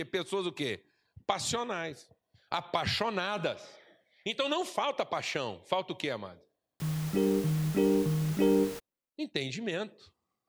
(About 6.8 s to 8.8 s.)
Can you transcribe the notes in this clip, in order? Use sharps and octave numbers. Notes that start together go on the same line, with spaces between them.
D#3
G3 D4 G4 A#4
D#3
G3 D4 G4 A#4
D#3
G3 D4 G4 A#4